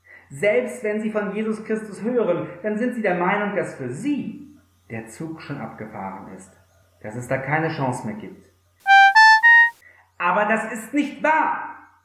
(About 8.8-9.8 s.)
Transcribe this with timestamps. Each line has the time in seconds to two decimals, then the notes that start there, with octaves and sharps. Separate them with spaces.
8.88 G5
9.16 A5
9.44 A#5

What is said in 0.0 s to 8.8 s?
Selbst wenn sie von Jesus Christus hören, dann sind sie der Meinung, dass für sie der Zug schon abgefahren ist, dass es da keine Chance mehr gibt.